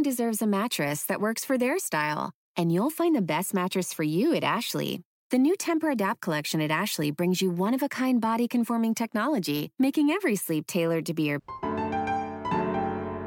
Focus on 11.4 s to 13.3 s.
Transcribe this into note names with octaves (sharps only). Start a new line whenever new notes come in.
C6
F#2 D3 A3 B5
A5
G5
G5
B5
F#1 F#2 D3 F#3 A3 A5
G5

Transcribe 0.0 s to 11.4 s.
deserves a mattress that works for their style. And you'll find the best mattress for you at Ashley. The new Tempur-Adapt collection at Ashley brings you one of a kind body conforming technology, making every sleep tailored to be your